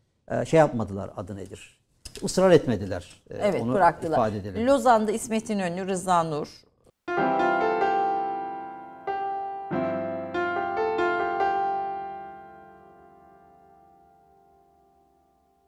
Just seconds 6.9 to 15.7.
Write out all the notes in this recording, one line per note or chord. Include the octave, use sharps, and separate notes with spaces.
F4
E3 G3 C4 E4 G4
F4
A4
G4
G4
G2 F3 C4 E4
F4
G4
A4
F4
G4
G4